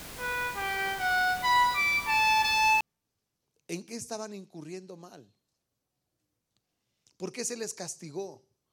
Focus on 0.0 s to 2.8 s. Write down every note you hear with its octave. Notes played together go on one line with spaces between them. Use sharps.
B4
G4
F#5
B5
D6
A5
A5